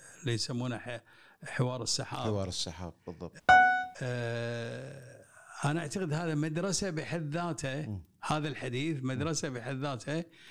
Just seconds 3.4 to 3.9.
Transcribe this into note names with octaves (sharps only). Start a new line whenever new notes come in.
F#5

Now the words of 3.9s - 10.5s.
آه، أنا أعتقد هذا مدرسة بحد ذاته هذا الحديث مدرسة بحد ذاته